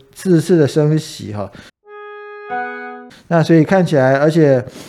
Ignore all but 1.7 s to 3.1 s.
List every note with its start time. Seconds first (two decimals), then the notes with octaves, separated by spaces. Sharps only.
1.85 G#4
2.50 B3 F#5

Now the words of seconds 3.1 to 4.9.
那所以看起来，而且